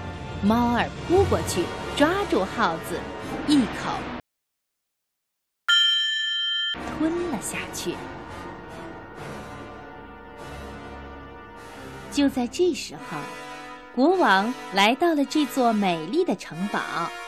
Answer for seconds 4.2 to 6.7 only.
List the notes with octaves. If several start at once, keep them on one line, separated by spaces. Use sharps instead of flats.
F6 A6 G7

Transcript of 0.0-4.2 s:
猫儿扑过去抓住耗子，一口